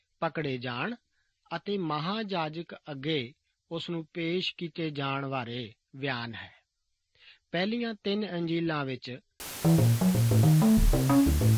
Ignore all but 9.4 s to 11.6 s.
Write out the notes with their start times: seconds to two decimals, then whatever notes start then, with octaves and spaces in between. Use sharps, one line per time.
9.65 E3
9.78 A#2
10.01 F#3
10.15 A#2
10.31 A2
10.43 D#3
10.62 A3
10.77 D1
10.93 C3
11.09 C#4
11.26 D2
11.41 A2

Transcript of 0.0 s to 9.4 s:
ਪਕੜੇ ਜਾਣ ਅਤੇ ਮਹਾਜਾਜਕ ਅੱਗੇ ਉਸ ਨੂੰ ਪੇਸ਼ ਕੀਤੇ ਜਾਣ ਬਾਰੇ ਬਿਆਨ ਹੈ। ਪਹਿਲੀਆਂ ਤਿੰਨ ਅੰਜੀਲਾਂ ਵਿੱਚ